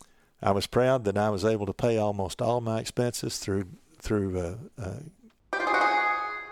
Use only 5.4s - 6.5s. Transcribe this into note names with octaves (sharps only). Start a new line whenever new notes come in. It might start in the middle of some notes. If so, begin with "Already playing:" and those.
G4
F4
G#4
F#4
G#4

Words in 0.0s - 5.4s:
I was proud that I was able to pay almost all my expenses through through uh, uh,